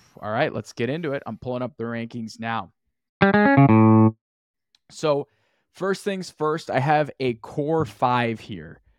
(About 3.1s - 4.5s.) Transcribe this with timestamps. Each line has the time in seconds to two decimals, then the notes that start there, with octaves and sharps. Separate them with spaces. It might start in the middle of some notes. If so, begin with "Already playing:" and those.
3.22 G3
3.34 G#3
3.45 C#4
3.57 C#3
3.69 A2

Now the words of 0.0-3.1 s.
All right, let's get into it. I'm pulling up the rankings now.